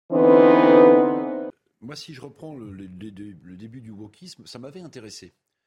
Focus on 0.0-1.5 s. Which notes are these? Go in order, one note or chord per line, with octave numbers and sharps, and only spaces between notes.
D3 E3 B3 C4 D#4 C5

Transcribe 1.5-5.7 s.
moi, si je reprends le, début du wokisme, ça m'avait intéressé.